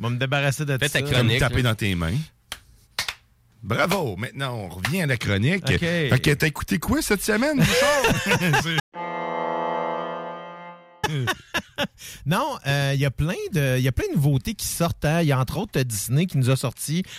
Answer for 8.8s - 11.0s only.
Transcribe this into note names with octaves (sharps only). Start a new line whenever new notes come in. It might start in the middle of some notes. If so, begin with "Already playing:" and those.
E2 F3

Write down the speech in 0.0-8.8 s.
Va me débarrasser de Fais ta ça. chronique. taper là. dans tes mains. Bravo! Maintenant, on revient à la chronique. OK. Fait que t'as écouté quoi cette semaine,